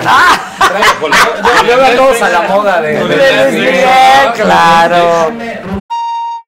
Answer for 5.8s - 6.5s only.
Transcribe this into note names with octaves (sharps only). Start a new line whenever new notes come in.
A#5